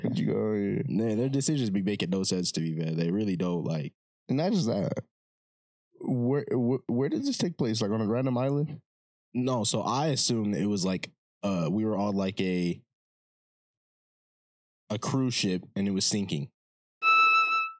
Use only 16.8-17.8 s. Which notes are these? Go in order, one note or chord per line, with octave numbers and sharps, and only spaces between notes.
E6